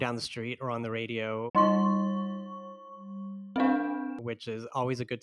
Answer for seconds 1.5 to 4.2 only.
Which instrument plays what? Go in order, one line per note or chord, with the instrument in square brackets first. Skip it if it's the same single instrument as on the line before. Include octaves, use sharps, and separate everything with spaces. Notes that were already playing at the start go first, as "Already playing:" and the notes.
[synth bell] G3 C#6 [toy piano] D#4 D#5 C6
[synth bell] C4 D4 [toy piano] B4 E5 F5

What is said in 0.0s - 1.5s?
down the street or on the radio,